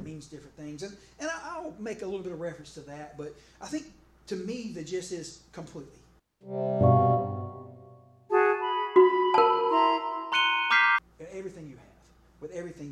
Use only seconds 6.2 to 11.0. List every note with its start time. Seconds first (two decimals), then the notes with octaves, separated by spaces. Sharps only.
6.43 C3 G3
6.81 G2 B2 D5 F5 C#6
8.30 F#4 G#4 A5
8.60 B5
8.96 F#4 B5
9.34 A#4 A5
9.70 E4 A#5 C6
10.32 A#5 C6 F#6 C#7 D#7 G7
10.70 A#5 D6 F6 G6 B6 C7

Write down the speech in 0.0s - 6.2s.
it means different things. And and I'll make a little bit of reference to that, but I think to me the gist is completely